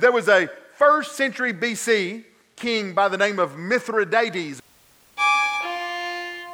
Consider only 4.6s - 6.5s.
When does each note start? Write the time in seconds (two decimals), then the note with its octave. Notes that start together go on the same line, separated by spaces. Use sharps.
5.18 G#5 D6
5.62 F4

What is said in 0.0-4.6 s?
There was a first century BC king by the name of Mithridates.